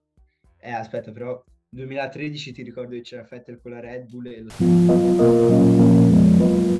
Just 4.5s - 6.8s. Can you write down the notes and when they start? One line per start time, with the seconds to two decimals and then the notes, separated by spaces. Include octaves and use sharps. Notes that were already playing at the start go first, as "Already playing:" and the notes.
4.59 G#2 F3 B3 F4
4.89 F#3 B3 F4 B4 D#5
5.19 B2 A#3 F4 A#4 D#5
5.48 A#2 F#3 A#3 C#4 F4
5.79 A#2 F3 A#3 C#4
6.08 F2 F3 G#3 B3
6.38 F#3 A#3 F4 B4 D#5